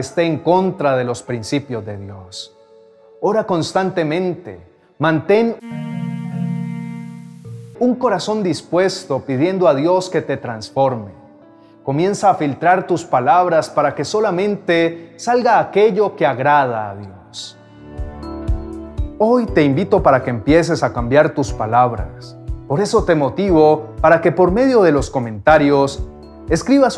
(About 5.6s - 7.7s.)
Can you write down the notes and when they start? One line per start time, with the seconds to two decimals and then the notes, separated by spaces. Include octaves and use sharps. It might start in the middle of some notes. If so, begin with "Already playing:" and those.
Already playing: A#3
5.71 D#3 F#3
5.91 C#3 F3
6.25 F#3
6.32 C#3 F3 A#3
7.45 A#2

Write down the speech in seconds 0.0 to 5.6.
esté en contra de los principios de Dios. Ora constantemente. Mantén